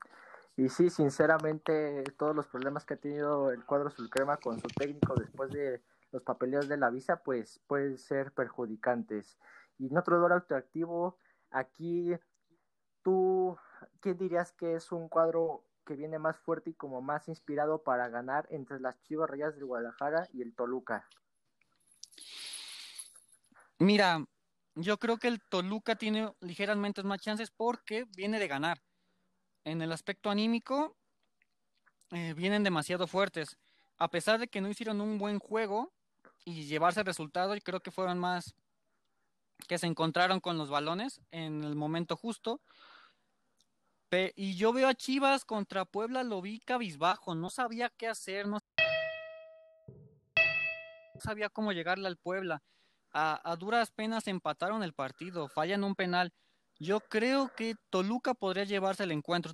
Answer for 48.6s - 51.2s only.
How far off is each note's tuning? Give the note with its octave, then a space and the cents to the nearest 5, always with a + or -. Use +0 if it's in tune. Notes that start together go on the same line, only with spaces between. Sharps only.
E5 -45
E5 -20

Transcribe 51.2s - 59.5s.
sabía cómo llegarle al Puebla. A, duras penas empataron el partido, fallan un penal. Yo creo que Toluca podría llevarse el encuentro.